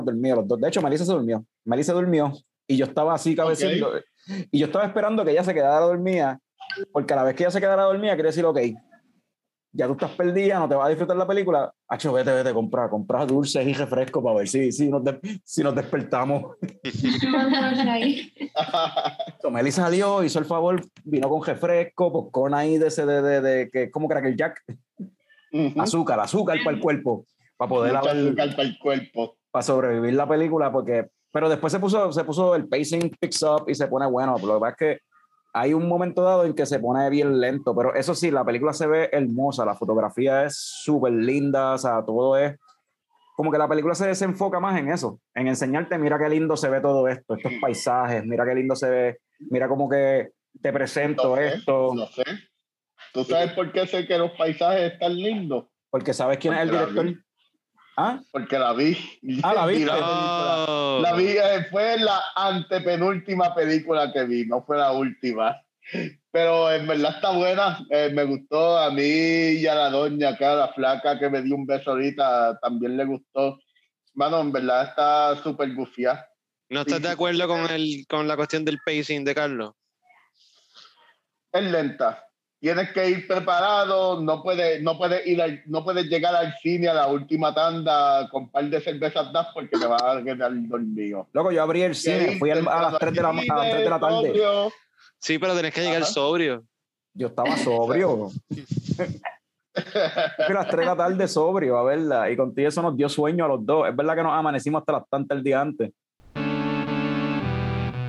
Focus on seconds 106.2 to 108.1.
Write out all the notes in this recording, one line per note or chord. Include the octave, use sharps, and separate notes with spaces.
D3 A3 C#4
D3 A3 C#4
E2 B2 G3
B2